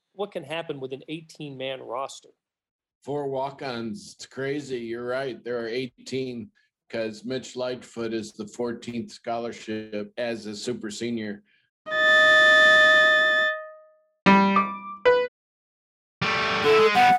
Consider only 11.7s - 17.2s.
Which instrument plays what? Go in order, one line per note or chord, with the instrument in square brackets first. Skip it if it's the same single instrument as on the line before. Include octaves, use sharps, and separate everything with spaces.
[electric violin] D#5 A6
[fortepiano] G3
D6
B4
[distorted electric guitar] G3 A3
[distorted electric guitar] D3 E4 [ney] A4
[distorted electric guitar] G#3
[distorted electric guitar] G3 B3 [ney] F#5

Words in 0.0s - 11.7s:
What can happen with an 18 man roster? Four walk-ons. It's crazy. You're right. There are 18 because Mitch Lightfoot is the 14th scholarship as a super senior.